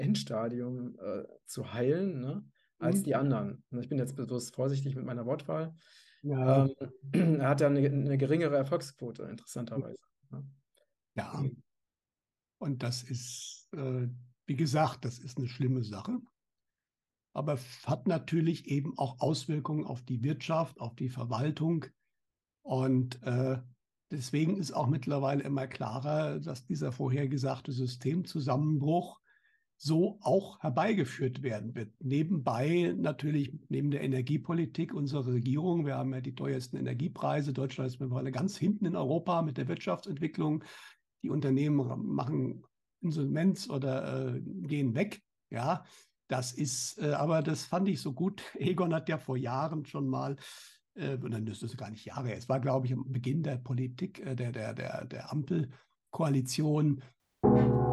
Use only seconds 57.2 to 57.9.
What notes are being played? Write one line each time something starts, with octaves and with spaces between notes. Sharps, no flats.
C#2 B2 G#3